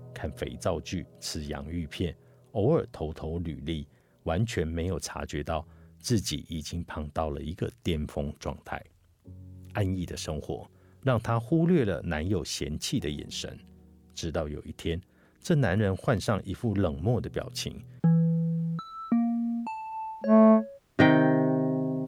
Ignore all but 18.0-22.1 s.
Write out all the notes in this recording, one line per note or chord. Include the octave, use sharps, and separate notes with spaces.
E3
E6
A#3
A5
A3 C#5
C3 D#3 G5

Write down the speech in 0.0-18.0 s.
看肥皂剧、吃洋芋片，偶尔偷偷履历，完全没有察觉到自己已经胖到了一个巅峰状态。安逸的生活让她忽略了男友嫌弃的眼神。直到有一天，这男人换上一副冷漠的表情，